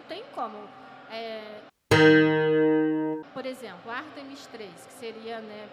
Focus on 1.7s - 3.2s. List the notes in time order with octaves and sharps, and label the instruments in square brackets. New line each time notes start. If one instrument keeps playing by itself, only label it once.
[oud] D#3